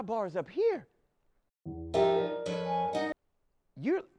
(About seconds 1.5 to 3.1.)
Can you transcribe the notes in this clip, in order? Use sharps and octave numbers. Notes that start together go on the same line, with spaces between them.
E2
F3 D#4 G4 A#4 E5
A#4 D5
F2 B4 C#5
G#5
D#4 D#5 F#5